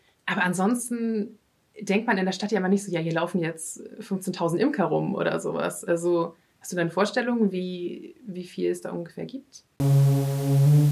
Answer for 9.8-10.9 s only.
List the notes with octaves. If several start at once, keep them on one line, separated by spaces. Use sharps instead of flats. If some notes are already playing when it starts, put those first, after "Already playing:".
Already playing: C#3
D3